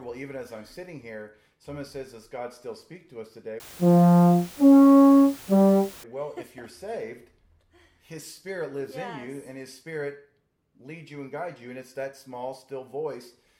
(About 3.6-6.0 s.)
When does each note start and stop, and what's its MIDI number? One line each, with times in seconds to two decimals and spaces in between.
3.82 4.39 53
4.60 5.27 61
5.51 5.83 55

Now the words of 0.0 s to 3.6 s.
Well, even as I'm sitting here, someone says, "Does God still speak to us today?"